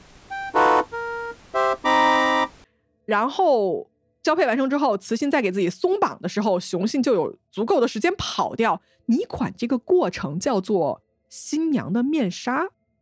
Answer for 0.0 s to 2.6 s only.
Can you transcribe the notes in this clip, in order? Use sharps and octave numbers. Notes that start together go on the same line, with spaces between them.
G5
D#4 F4 F#4 A4 B4
A#4
G4 C5 E5
C4 D#4 A#5 B5 D6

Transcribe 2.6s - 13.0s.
然后？交配完成之后，雌性再给自己松绑的时候，雄性就有足够的时间跑掉。你管这个过程叫做新娘的面纱？